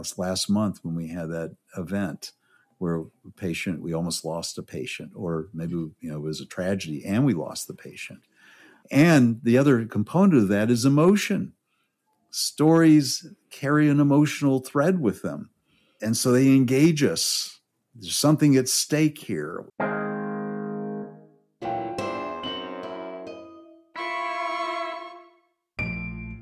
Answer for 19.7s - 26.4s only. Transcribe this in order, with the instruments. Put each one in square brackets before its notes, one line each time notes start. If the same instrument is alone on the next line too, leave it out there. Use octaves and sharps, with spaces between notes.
[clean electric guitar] D#3 G#3 A#3 C4
[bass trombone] D2 [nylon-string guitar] A#2 E3 F#3 [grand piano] F4 G5
[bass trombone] E2 [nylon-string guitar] D4 E5 [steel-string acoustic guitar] C5
[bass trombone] F#2 [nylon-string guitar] C4 D#4 C#5 [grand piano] F#7
[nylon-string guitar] E4
D#5
[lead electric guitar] E4 [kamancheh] F4 C#6
[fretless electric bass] A#1 A2 F3 [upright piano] D7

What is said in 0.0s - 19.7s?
was last month when we had that event where a patient we almost lost a patient, or maybe you know it was a tragedy and we lost the patient." And the other component of that is emotion. Stories carry an emotional thread with them, and so they engage us. There's something at stake here